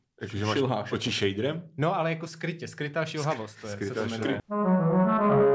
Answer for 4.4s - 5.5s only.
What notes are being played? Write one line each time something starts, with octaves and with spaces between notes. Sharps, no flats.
G#3
F#3
E3
F#3
A3
G#3
C#3